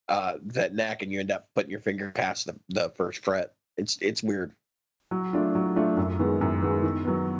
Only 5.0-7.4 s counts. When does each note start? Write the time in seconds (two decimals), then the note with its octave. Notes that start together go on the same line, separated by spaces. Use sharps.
5.11 F#3
5.33 A3 D4 F4
5.55 F#3
5.76 A3 D4 F4
5.97 F#2
6.19 D#3 G#3 B3
6.41 F#2
6.63 D#3 G#3 B3
6.83 D#3
7.05 F#3 B3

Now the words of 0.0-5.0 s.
uh that neck, and you end up putting your finger past the the first fret. It's it's weird.